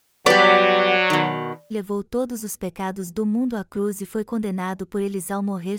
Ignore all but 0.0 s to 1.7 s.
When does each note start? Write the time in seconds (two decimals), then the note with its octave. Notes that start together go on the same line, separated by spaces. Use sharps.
0.26 F#3 G3 B3 D5
1.10 B2 D#3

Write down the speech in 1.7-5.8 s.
levou todos os pecados do mundo à cruz e foi condenado por eles ao morrer